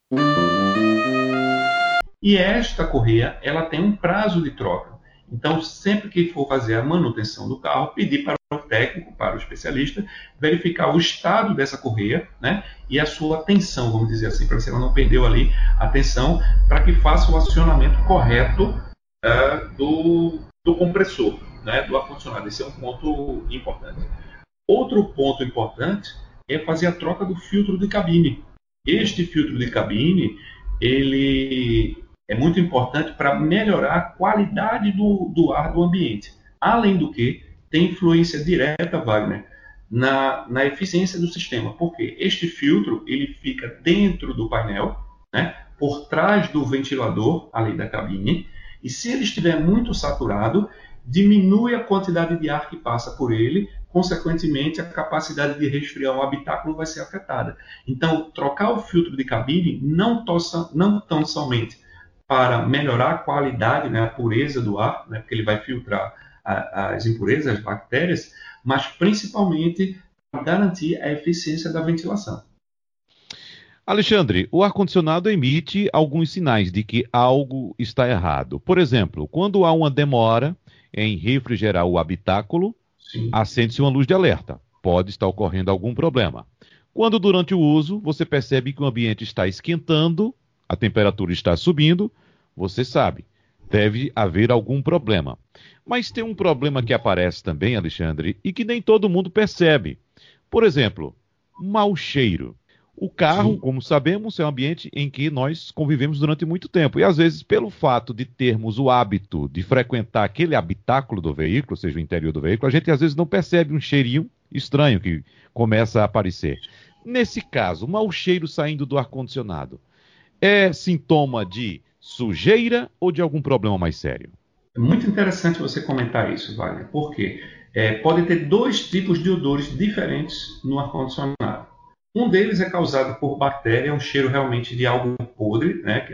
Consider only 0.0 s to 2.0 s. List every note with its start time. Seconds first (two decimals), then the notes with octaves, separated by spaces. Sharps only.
0.12 C3
0.17 D3 D5
0.36 F2
0.50 F2
0.56 G2
0.75 A2 D#5
1.05 C3
1.33 F5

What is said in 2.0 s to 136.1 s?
E esta correia, ela tem um prazo de troca. Então, sempre que for fazer a manutenção do carro, pedir para o técnico, para o especialista, verificar o estado dessa correia né, e a sua tensão, vamos dizer assim, para ver se ela não perdeu ali a tensão, para que faça o acionamento correto uh, do, do compressor, né, do ar-condicionado. Esse é um ponto importante. Outro ponto importante é fazer a troca do filtro de cabine. Este filtro de cabine, ele é muito importante para melhorar a qualidade do, do ar do ambiente. Além do que, tem influência direta, Wagner, na, na eficiência do sistema, porque este filtro ele fica dentro do painel, né, por trás do ventilador ali da cabine, e se ele estiver muito saturado, diminui a quantidade de ar que passa por ele, consequentemente a capacidade de resfriar o habitáculo vai ser afetada. Então, trocar o filtro de cabine não, tossa, não tão somente para melhorar a qualidade, né, a pureza do ar, né, porque ele vai filtrar a, as impurezas, as bactérias, mas principalmente para garantir a eficiência da ventilação. Alexandre, o ar-condicionado emite alguns sinais de que algo está errado. Por exemplo, quando há uma demora em refrigerar o habitáculo, acende-se uma luz de alerta. Pode estar ocorrendo algum problema. Quando durante o uso você percebe que o ambiente está esquentando, a temperatura está subindo, você sabe, deve haver algum problema. Mas tem um problema que aparece também, Alexandre, e que nem todo mundo percebe. Por exemplo, mau cheiro. O carro, Sim. como sabemos, é um ambiente em que nós convivemos durante muito tempo. E às vezes, pelo fato de termos o hábito de frequentar aquele habitáculo do veículo, seja o interior do veículo, a gente às vezes não percebe um cheirinho estranho que começa a aparecer. Nesse caso, mau cheiro saindo do ar-condicionado é sintoma de sujeira ou de algum problema mais sério? É muito interessante você comentar isso, Wagner, porque é, pode ter dois tipos de odores diferentes no ar-condicionado. Um deles é causado por bactéria, é um cheiro realmente de algo podre, né, que